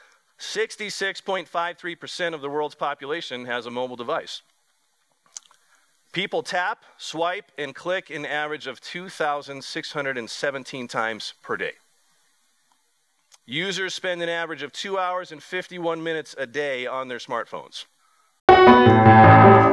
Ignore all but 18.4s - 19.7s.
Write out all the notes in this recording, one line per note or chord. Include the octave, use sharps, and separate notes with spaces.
F#4
B3
A2
A2
A1
G3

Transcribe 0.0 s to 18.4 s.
66.53% of the world's population has a mobile device. People tap, swipe, and click an average of 2,617 times per day. Users spend an average of 2 hours and 51 minutes a day on their smartphones.